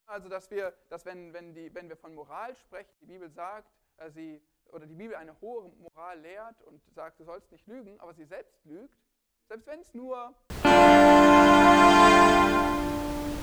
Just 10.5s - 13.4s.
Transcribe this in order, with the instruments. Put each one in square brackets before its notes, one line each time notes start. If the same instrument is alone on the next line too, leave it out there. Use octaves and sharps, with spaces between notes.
[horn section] G3 A3 F4 [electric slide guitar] D4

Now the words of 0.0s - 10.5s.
Also, dass wir, dass wenn, wenn, die, wenn wir von Moral sprechen, die Bibel sagt, äh, sie, oder die Bibel eine hohe Moral lehrt und sagt, du sollst nicht lügen, aber sie selbst lügt, selbst wenn es nur